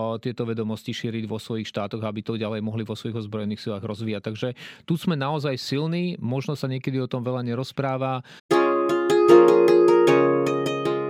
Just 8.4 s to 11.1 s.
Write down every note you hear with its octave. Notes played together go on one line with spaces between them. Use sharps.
G#3 C#4 F4 G#4
F4
G#4
F3 A#3 C#4 F4 A#4
G#4
G#4
A#4
C#3 G#3 C#4 C#5
D#5
D#5
G#3 F4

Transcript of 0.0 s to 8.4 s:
tieto vedomosti šíriť vo svojich štátoch, aby to ďalej mohli vo svojich ozbrojených silách rozvíjať. Takže tu sme naozaj silní, možno sa niekedy o tom veľa nerozpráva,